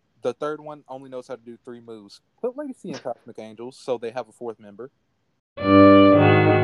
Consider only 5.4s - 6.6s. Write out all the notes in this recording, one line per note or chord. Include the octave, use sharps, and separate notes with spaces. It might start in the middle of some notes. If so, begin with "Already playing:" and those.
G2 D5
G#2 D#3 F#4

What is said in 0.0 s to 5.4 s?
The third one only knows how to do three moves. Put Lady C in Cosmic Angels, so they have a fourth member.